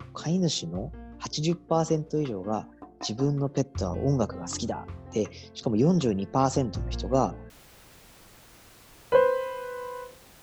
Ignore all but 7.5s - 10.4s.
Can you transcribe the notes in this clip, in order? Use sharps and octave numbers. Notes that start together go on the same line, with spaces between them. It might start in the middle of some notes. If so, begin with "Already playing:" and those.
B4 C5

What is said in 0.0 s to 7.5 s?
飼い主の80%以上が 自分のペットは音楽が好きだってしかも42%の人が